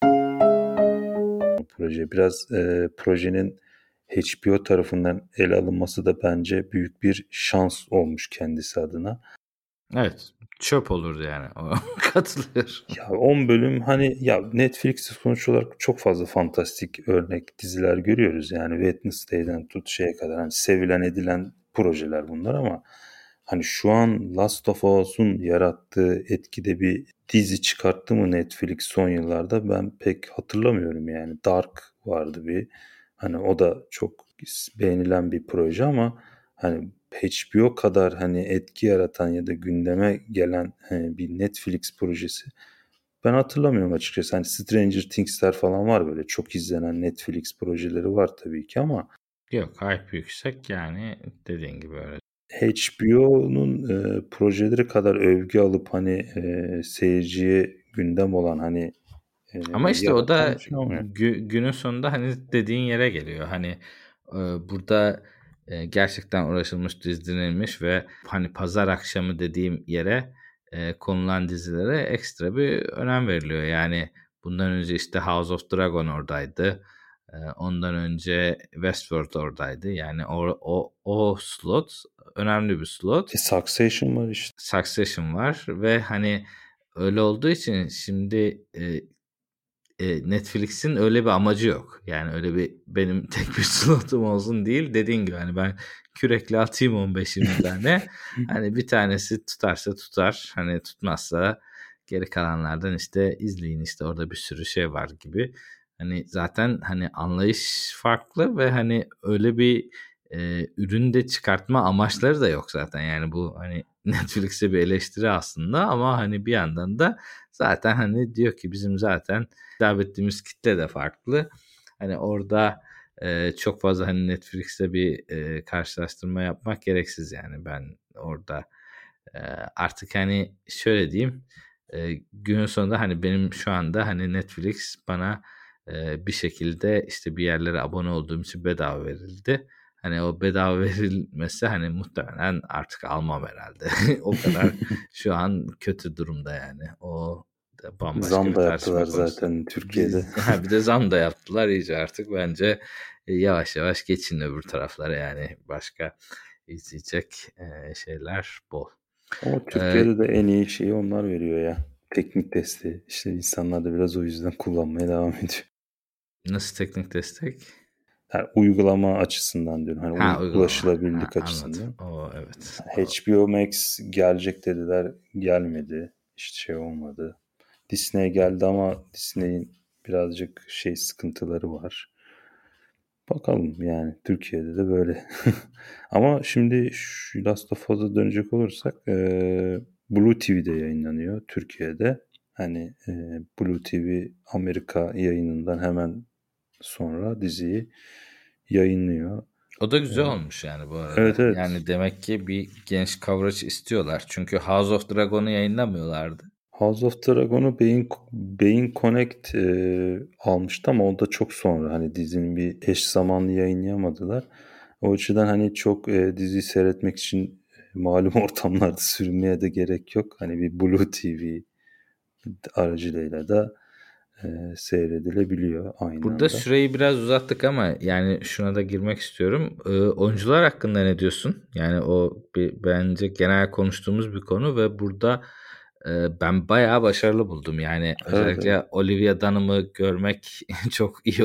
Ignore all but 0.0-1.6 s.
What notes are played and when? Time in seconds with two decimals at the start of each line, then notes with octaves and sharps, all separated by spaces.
0.02 C#3 F5
0.40 G#3 E5
0.77 G#3 D#5
1.15 G#3
1.40 D5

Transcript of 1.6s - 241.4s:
bu proje. Biraz e, projenin HBO tarafından ele alınması da bence büyük bir şans olmuş kendisi adına. Evet. Çöp olurdu yani. Katılır. Ya 10 bölüm hani ya Netflix'te sonuç olarak çok fazla fantastik örnek diziler görüyoruz. Yani Wednesday'den tut şeye kadar hani sevilen edilen projeler bunlar ama hani şu an Last of Us'un yarattığı etkide bir dizi çıkarttı mı Netflix son yıllarda ben pek hatırlamıyorum yani. Dark vardı bir. Hani o da çok beğenilen bir proje ama hani HBO kadar hani etki yaratan ya da gündeme gelen hani bir Netflix projesi ben hatırlamıyorum açıkçası. Hani Stranger Things'ler falan var böyle çok izlenen Netflix projeleri var tabii ki ama Yok hype yüksek yani dediğin gibi öyle. HBO'nun e, projeleri kadar övgü alıp hani e, seyirciye gündem olan hani e, ama işte o da gü- günün sonunda hani dediğin yere geliyor. Hani e, burada e, gerçekten uğraşılmış, dizdirilmiş ve hani pazar akşamı dediğim yere e, konulan dizilere ekstra bir önem veriliyor. Yani bundan önce işte House of Dragon oradaydı. E, ondan önce Westworld oradaydı. Yani o, o, o slot önemli bir slot. E, Succession var işte. Succession var ve hani öyle olduğu için şimdi e, e, Netflix'in öyle bir amacı yok. Yani öyle bir benim tek bir slotum olsun değil. Dediğin gibi hani ben kürekle atayım 15-20 tane. hani bir tanesi tutarsa tutar. Hani tutmazsa geri kalanlardan işte izleyin işte orada bir sürü şey var gibi. Hani zaten hani anlayış farklı ve hani öyle bir e, ürün de çıkartma amaçları da yok zaten. Yani bu hani Netflix'e bir eleştiri aslında ama hani bir yandan da zaten hani diyor ki bizim zaten hitap ettiğimiz kitle de farklı. Hani orada e, çok fazla hani Netflix'te bir e, karşılaştırma yapmak gereksiz yani ben orada e, artık hani şöyle diyeyim e, günün sonunda hani benim şu anda hani Netflix bana e, bir şekilde işte bir yerlere abone olduğum için bedava verildi hani o bedava verilmesi hani muhtemelen artık almam herhalde. o kadar şu an kötü durumda yani. O bambaşka zam da yaptılar zaten Türkiye'de. ha, bir de zam da yaptılar iyice artık bence e, yavaş yavaş geçin öbür taraflara yani başka izleyecek e, şeyler bol. Ama Türkiye'de ee, de en iyi şeyi onlar veriyor ya. Teknik desteği. İşte insanlar da biraz o yüzden kullanmaya devam ediyor. Nasıl teknik destek? Yani uygulama açısından diyorum. Hani ha, ulaşılabilirlik ha, açısından. O evet. HBO Max gelecek dediler. Gelmedi. İşte şey olmadı. Disney geldi ama Disney'in birazcık şey sıkıntıları var. Bakalım yani Türkiye'de de böyle. ama şimdi şu Last of Us'a dönecek olursak e, Blue TV'de yayınlanıyor Türkiye'de. Hani e, Blue TV Amerika yayınından hemen sonra diziyi yayınlıyor. O da güzel olmuş yani bu arada. Evet, evet. Yani demek ki bir genç coverage istiyorlar. Çünkü House of Dragon'u yayınlamıyorlardı. House of Dragon'u Beyin, Beyin Connect e, almıştı ama o da çok sonra. Hani dizinin bir eş zamanlı yayınlayamadılar. O açıdan hani çok e, diziyi seyretmek için e, malum ortamlarda sürünmeye de gerek yok. Hani bir Blue TV aracılığıyla da e, seyredilebiliyor aynı Burada anda. süreyi biraz uzattık ama yani şuna da girmek istiyorum. E, oyuncular hakkında ne diyorsun? Yani o bir, bence genel konuştuğumuz bir konu ve burada e, ben bayağı başarılı buldum. Yani evet, özellikle. Olivia Dunham'ı görmek çok iyi